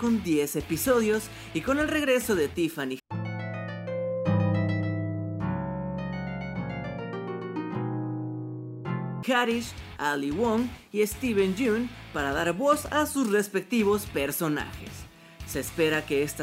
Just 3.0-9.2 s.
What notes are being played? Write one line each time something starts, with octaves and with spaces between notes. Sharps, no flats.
A2 F3 A3 A5
F#5
E5
D#5
D5
C5
G#2 E3 G3 D#5
D#5
E5
E5
E5
C#2 C#3 F#3 B3
D#5
F#5
F5
F#5
A#2 F3 A#3 C#4 F#5
F5
D5
A#4
G4
F#4
F#4
D#4
B2 G#3 C4
C3 F3 A3 F4